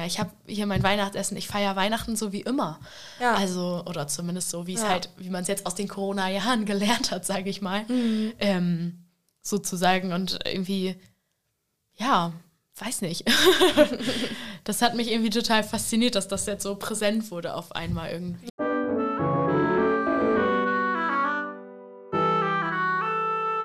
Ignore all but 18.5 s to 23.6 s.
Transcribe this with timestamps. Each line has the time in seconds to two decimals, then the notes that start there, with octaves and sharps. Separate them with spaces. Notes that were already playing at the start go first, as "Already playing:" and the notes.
18.59 B3 D4 G4
18.84 B3
18.89 A3 C#4
18.98 A4
19.18 C#3 E3 C#5
19.33 C#3 E3
19.47 D3 F#3 E4
19.62 F#3 A3
19.77 A3 C#4 G4
20.06 C#4 E4
20.16 B3
20.21 A3 C#4
20.36 G3 B3 F#4
20.66 F#4
20.95 E4
21.10 C#4
21.24 D4
22.12 E3 G3 A4
22.42 G4
22.62 E4
22.71 F#4
23.01 A4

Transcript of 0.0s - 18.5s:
Ich habe hier mein Weihnachtsessen, ich feiere Weihnachten so wie immer. Ja. Also, oder zumindest so, wie es Ja. halt, wie man es jetzt aus den Corona-Jahren gelernt hat, sage ich mal. Mhm. Ähm, sozusagen. Und irgendwie, ja, weiß nicht. das hat mich irgendwie total fasziniert, dass das jetzt so präsent wurde auf einmal irgendwie.